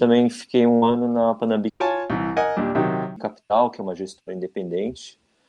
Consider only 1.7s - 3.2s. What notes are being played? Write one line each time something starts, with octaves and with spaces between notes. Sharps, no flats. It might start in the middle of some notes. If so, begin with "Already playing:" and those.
F4 C#5 G#5 A5
C2 E3
A#4 D#5 F#5 G#5
D#2 A#2 G3 D4
C3 D#3 F#3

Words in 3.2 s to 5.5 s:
Capital, que é uma gestora independente,